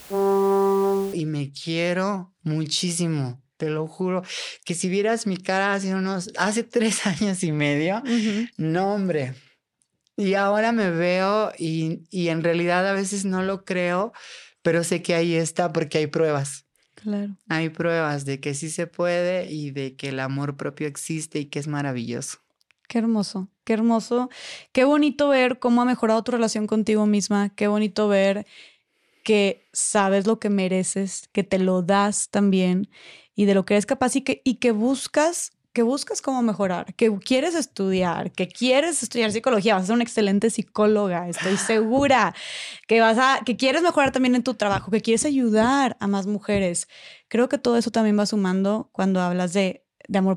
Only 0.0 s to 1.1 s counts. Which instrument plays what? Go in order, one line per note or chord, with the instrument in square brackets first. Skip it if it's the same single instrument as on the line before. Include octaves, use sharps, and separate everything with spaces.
[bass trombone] G3